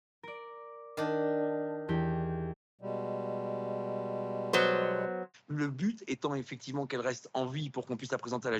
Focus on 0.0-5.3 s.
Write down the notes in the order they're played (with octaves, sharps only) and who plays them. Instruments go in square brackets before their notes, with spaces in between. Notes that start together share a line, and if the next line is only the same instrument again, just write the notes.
[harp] A#4 D5
[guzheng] D#3 D4
[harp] E2 G4
[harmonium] B2 G3 G#3
[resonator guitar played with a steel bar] F#3 B3 C5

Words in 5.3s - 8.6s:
Le but étant effectivement qu'elle reste en vie pour qu'on puisse la présenter à la